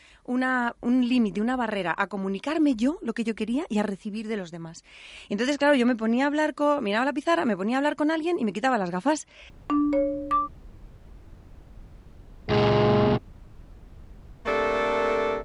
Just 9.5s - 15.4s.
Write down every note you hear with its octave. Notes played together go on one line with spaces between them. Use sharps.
D4
C#5
D6
C#2 A#2 G#3
C3 A3 A#3 D4 A4 A#4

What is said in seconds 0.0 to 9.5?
una, un límite, una barrera a comunicarme yo lo que yo quería y a recibir de los demás. Entonces, claro, yo me ponía a hablar con, miraba la pizarra, me ponía a hablar con alguien y me quitaba las gafas